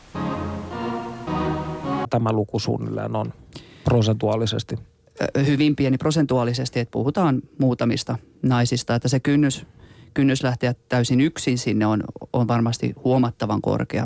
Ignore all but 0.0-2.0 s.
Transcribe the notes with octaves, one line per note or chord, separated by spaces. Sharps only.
F2 C#3 G#3 D#4
B2 A#3 F4
D#2 D#3 F#3 B3 D#4
C#3 G#3 C#4 F#4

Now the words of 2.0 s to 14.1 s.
tämä luku suunnilleen on prosentuaalisesti? Hyvin pieni prosentuaalisesti, että puhutaan muutamista naisista, että se kynnys, kynnys lähteä täysin yksin sinne on, on varmasti huomattavan korkea,